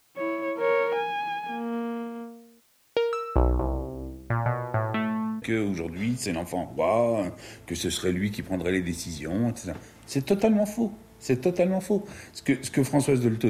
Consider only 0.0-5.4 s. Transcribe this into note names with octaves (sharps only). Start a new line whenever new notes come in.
E4 C#5
A#4 C#5
G#5
A#3
A#4
E6
B1
C2
A#2
B2
A2
A3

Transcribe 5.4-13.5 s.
que aujourd'hui c'est l'enfant roi, que ce serait lui qui prendrait les décisions, etc. C'est totalement faux. C'est totalement faux. Ce que, Françoise Dolto